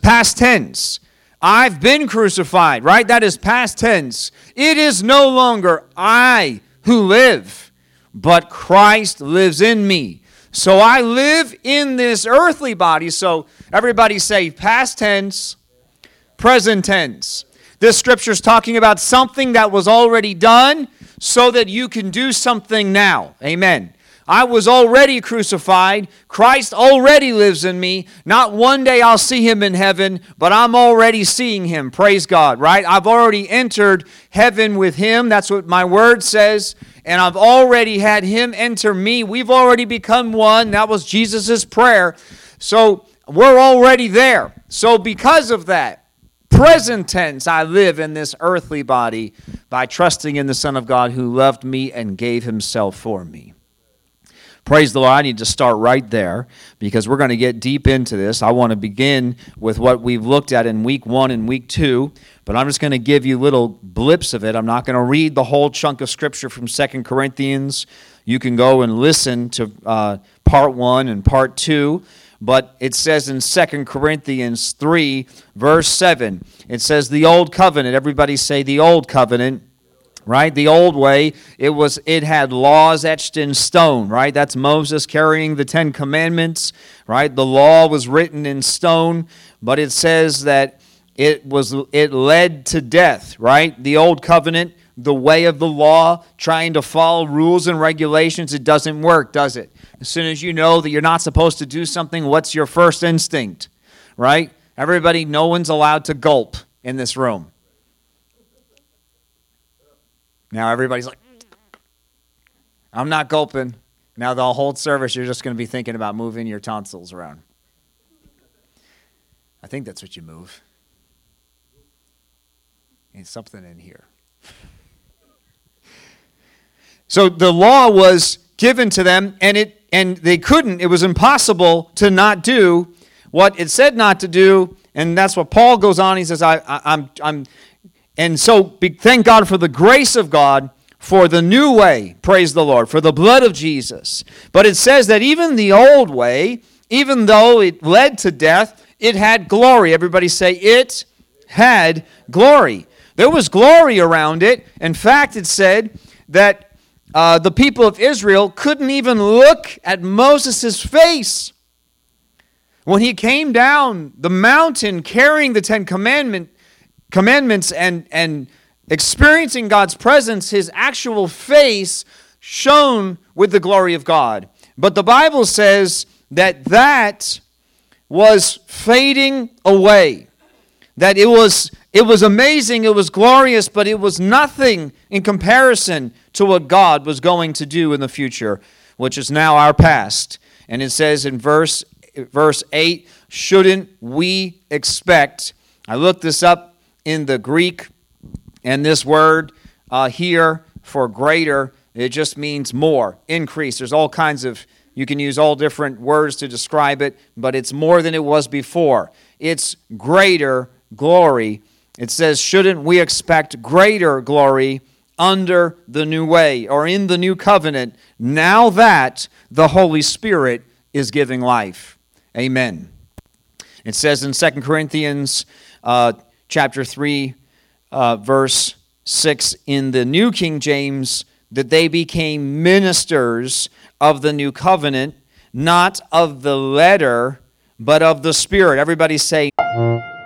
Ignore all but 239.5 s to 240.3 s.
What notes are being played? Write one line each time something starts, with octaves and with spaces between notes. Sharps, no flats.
F5
A#2